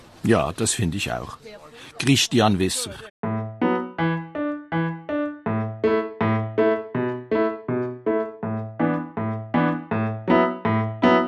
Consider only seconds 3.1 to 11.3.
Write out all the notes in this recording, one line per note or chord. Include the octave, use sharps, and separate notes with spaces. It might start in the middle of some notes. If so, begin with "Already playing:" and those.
A2
F#3 B3
E3
D4
E3
D4
A2
A3 E4
A2
A3 E4
B2
A3 E4
B2
A3 E4
A2
E3 B3 D4
A2
E3 B3 D4
A2
F#3 B3 E4
A2
F#3 B3 E4